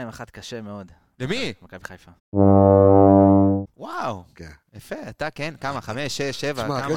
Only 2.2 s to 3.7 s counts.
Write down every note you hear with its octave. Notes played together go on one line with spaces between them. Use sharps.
G2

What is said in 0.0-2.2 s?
2-1 קשה מאוד. למי? מכבי חיפה.